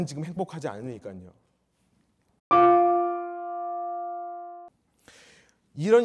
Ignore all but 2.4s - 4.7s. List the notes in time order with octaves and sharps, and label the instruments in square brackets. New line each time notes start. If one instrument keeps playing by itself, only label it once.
[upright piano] F4 D6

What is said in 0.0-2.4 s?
지금 행복하지 않으니까요.